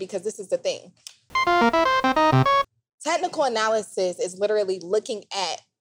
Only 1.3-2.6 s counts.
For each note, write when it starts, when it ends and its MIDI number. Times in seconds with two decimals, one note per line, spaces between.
1.35 1.43 84
1.47 1.61 65
1.61 1.69 58
1.73 1.84 64
1.85 2.00 72
2.04 2.12 60
2.16 2.30 63
2.33 2.42 48
2.46 2.61 73